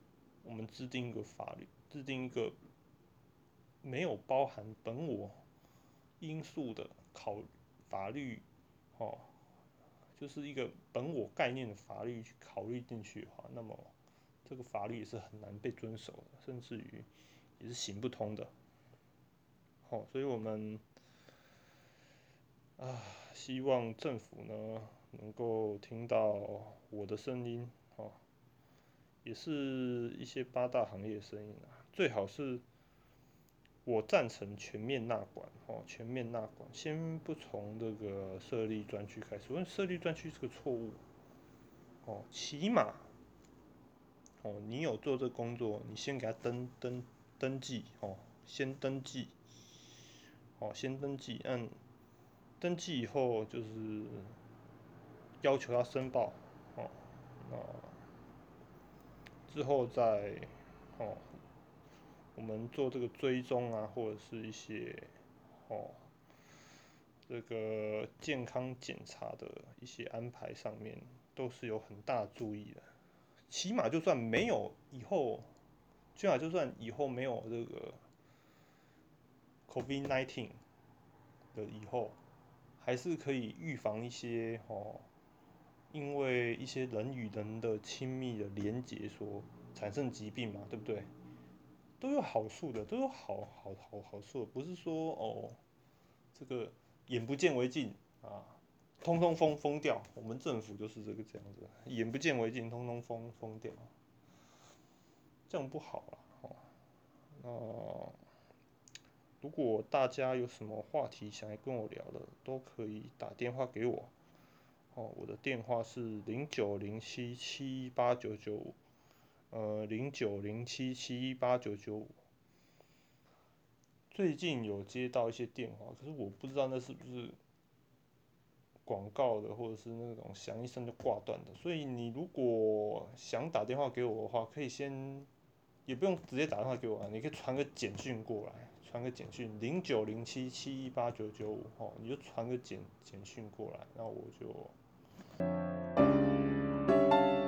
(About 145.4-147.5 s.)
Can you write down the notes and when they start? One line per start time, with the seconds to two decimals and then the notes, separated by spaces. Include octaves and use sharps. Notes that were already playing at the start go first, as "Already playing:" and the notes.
Already playing: F2 D3 F3 C#5 E5
145.97 C#2 C#3 G3 D4 D5
146.88 D3 G3 C#4 C#5 E5
147.11 F5 A5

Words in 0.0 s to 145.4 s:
我们制定一个法律，制定一个没有包含本我因素的考法律，哦，就是一个本我概念的法律去考虑进去的话，那么这个法律也是很难被遵守的，甚至于也是行不通的。哦，所以我们啊，希望政府呢能够听到我的声音，哦，也是一些八大行业声音啊。最好是我赞成全面纳管，哦，全面纳管，先不从这个设立专区开始，因为设立专区是个错误。哦，起码，哦，你有做这工作，你先给他登登登记，哦，先登记。哦，先登记，按登记以后就是要求他申报，哦，那之后再哦，我们做这个追踪啊，或者是一些哦，这个健康检查的一些安排上面，都是有很大注意的。起码就算没有以后，起码就算以后没有这个 COVID-19 的以后。还是可以预防一些哦，因为一些人与人的亲密的连接所产生疾病嘛，对不对？都有好处的，都有好好好好处，不是说哦，这个眼不见为净啊，通通封封掉。我们政府就是这个这样子，眼不见为净，通通封封掉，这样不好了哦。那。如果大家有什么话题想要跟我聊的，都可以打电话给我。哦，我的电话是零九零七七八九九五，呃，零九零七七一八九九五。最近有接到一些电话，可是我不知道那是不是广告的，或者是那种响一声就挂断的。所以你如果想打电话给我的话，可以先。也不用直接打电话给我啊，你可以传个简讯过来，传个简讯零九零七七一八九九五哦，你就传个简简讯过来，然后我就